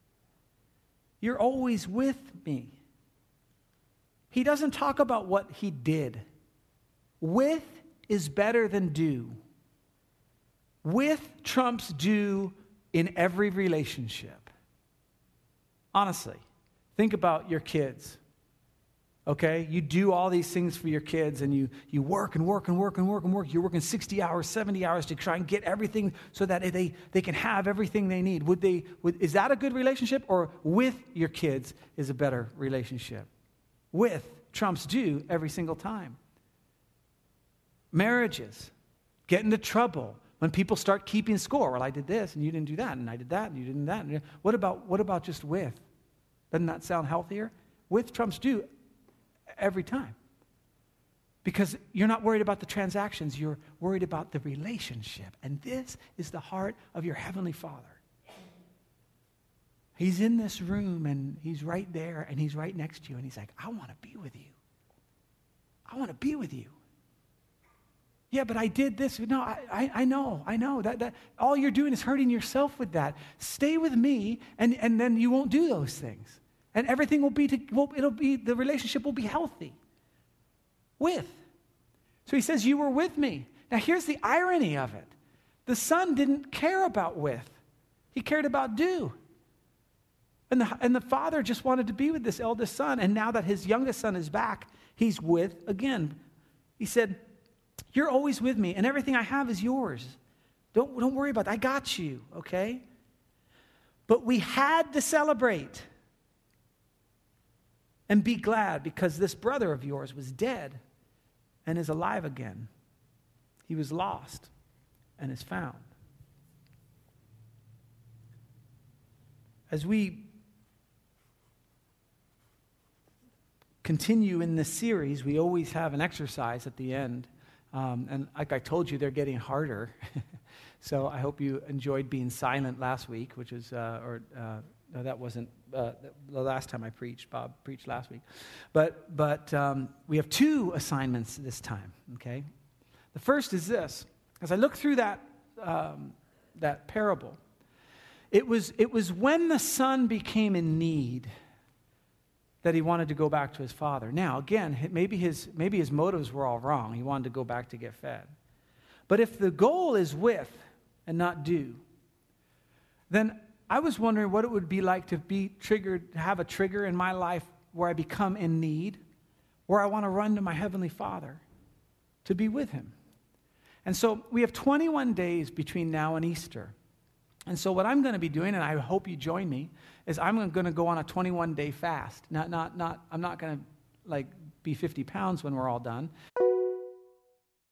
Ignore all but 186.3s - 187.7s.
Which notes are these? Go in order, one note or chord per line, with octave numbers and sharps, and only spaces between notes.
F#4 B4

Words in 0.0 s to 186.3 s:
You're always with me. He doesn't talk about what he did. With is better than do. With trumps do in every relationship. Honestly, think about your kids okay? You do all these things for your kids and you, you work and work and work and work and work. You're working 60 hours, 70 hours to try and get everything so that they, they can have everything they need. Would they, would, is that a good relationship or with your kids is a better relationship? With trumps do every single time. Marriages get into trouble when people start keeping score. Well, I did this and you didn't do that and I did that and you didn't that. What about, what about just with? Doesn't that sound healthier? With trumps do every time. Because you're not worried about the transactions, you're worried about the relationship. And this is the heart of your Heavenly Father. He's in this room and he's right there and he's right next to you and he's like, I want to be with you. I want to be with you. Yeah, but I did this. No, I, I, I, know, I know. That, that, all you're doing is hurting yourself with that. Stay with me and, and then you won't do those things and everything will be, to, it'll be, the relationship will be healthy. With. So he says, You were with me. Now here's the irony of it the son didn't care about with, he cared about do. And the, and the father just wanted to be with this eldest son. And now that his youngest son is back, he's with again. He said, You're always with me, and everything I have is yours. Don't, don't worry about that. I got you, okay? But we had to celebrate and be glad because this brother of yours was dead and is alive again. He was lost and is found. As we continue in this series, we always have an exercise at the end. Um, and like I told you, they're getting harder. so I hope you enjoyed being silent last week, which is, uh, or uh, no, that wasn't uh, the last time I preached. Bob preached last week. But, but um, we have two assignments this time, okay? The first is this. As I look through that, um, that parable, it was, it was when the son became in need that he wanted to go back to his father. Now, again, maybe his, maybe his motives were all wrong. He wanted to go back to get fed. But if the goal is with and not do, then I was wondering what it would be like to be triggered, to have a trigger in my life where I become in need, where I want to run to my Heavenly Father to be with Him. And so we have 21 days between now and Easter. And so, what I'm going to be doing, and I hope you join me, is I'm going to go on a 21 day fast. Not, not, not, I'm not going to like be 50 pounds when we're all done.